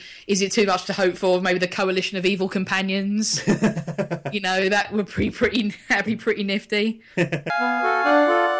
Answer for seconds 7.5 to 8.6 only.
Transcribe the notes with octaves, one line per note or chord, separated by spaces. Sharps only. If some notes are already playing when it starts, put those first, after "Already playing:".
Already playing: F5 G#5
B3
F#4 A4
D4 D5 F#5
F4 A4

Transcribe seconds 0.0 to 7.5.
is it too much to hope for? Maybe the coalition of evil companions. you know, that would be pretty. That'd be pretty nifty.